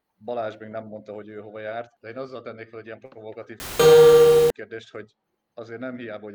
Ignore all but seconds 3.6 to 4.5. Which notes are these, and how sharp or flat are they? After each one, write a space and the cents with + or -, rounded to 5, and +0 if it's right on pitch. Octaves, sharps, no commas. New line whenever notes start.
D#3 -30 G4 +0 A#4 +25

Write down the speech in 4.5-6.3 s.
kérdést, hogy azért nem hiába, hogy